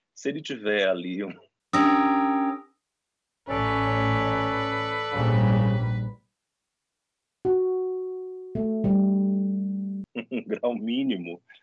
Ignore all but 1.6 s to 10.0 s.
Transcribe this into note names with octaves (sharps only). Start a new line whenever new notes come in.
C#4 D4 G4 A#4 D#6 E6 A#6
A1 C#4 A4 B4 D5
A#1 G#2 C#3 G3
F#4
A3
G3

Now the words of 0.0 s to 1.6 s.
se ele tiver ali um,